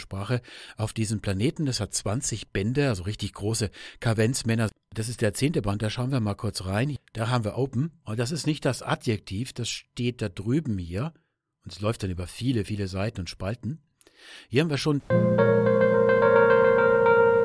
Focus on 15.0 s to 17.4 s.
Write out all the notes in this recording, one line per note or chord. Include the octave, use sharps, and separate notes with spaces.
A#2 F3 G#3 C5
A#4 C#5
C5
C5
A#4
C5
A#4 C#5
A#4 C#5
C5
C5
A#4
A#4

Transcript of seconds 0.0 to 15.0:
Sprache auf diesem Planeten. Das hat 20 Bände, also richtig große Kavenzmänner. Das ist der zehnte Band, da schauen wir mal kurz rein. Da haben wir Open. Und das ist nicht das Adjektiv, das steht da drüben hier. Und es läuft dann über viele, viele Seiten und Spalten. Hier haben wir schon